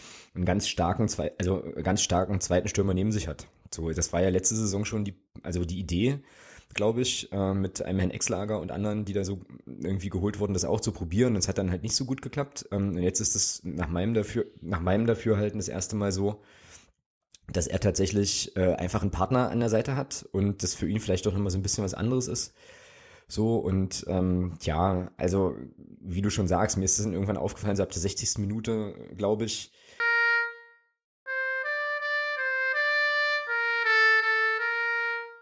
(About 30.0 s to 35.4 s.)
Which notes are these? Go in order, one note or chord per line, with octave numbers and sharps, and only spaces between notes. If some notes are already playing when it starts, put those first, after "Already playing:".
Already playing: A#4
C5
D5
D5
C5
D5
A#4
A4
A4
A#4